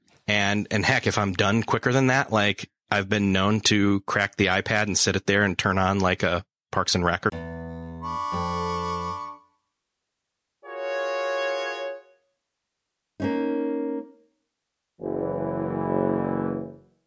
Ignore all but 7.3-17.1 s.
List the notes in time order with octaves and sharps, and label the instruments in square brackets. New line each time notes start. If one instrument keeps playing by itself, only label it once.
[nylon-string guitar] E2
[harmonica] D4 B5 C#6
[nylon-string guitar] F2 A4
[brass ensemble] F4 F#4 G#4 A#4 C#5
[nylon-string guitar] A#3 C#4 D#4
[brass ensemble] F#1 E3